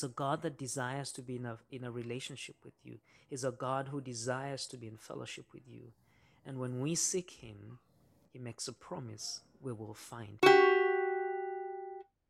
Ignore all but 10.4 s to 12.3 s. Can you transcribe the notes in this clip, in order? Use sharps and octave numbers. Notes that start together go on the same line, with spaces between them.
F#4 G4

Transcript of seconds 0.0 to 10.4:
a God that desires to be in a, in a relationship with you. He's a God who desires to be in fellowship with you. And when we seek Him, He makes a promise we will find